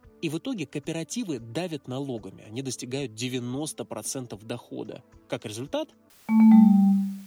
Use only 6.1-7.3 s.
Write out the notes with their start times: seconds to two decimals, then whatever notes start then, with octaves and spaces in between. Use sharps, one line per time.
6.29 A3
6.40 A3
6.52 G3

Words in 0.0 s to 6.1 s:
и в итоге кооперативы давят налогами, они достигают 90% дохода. Как результат,